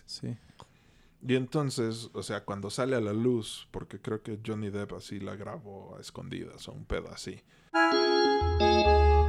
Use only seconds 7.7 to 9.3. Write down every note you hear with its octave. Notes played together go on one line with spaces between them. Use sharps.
E4 G#5 F6
C#4 F4 G#4
E2
A3 F4 G#4 D#5
D2 G#4